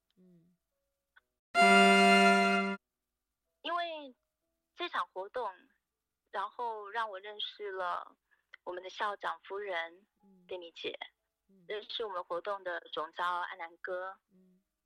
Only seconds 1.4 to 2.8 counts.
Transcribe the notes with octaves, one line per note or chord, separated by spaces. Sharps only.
G3 F5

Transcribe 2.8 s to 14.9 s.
因为这场活动，然后让我认识了我们的校长夫人，嗯，蒂米姐，认识我们活动的总招安南哥，嗯。